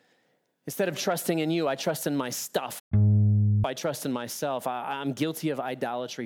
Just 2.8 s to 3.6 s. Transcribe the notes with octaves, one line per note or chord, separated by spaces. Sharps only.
G#2